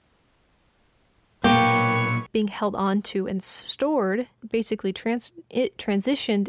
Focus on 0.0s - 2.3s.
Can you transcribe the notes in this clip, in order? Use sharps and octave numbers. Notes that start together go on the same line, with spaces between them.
B1 A#2 A#3 G4 B4 C#5 C#6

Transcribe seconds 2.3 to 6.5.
being held onto and stored, basically trans- it transitioned